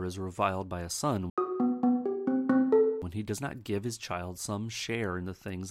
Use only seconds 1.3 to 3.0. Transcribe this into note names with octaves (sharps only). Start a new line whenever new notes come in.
F#4 D#6
B3
B3
G4
C4
C4
A4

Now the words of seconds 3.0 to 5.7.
when he does not give his child some share in the things